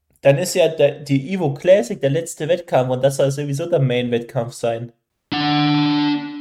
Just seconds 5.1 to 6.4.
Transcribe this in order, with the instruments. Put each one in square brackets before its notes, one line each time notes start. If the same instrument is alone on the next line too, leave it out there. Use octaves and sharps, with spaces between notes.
[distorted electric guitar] D4 F#5